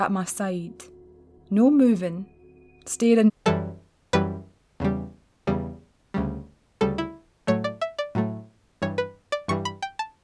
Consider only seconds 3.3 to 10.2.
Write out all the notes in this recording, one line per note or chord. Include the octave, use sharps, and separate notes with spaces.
F#2 E3 G3 A4
F#2 E3 G3 B4
E2 C#3 G3
E2 C#3 G3
D2 C#3 G3
D2 C#3 G3 A4
E4
A2 F#3 A3 C#5
D5
E5
D5
A2 F#3 A3
G2 E3 G3 C#5
B4
D5
G2 E3 G3 C#6
B5
G5
A5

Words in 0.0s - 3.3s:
at my side, no moving, staring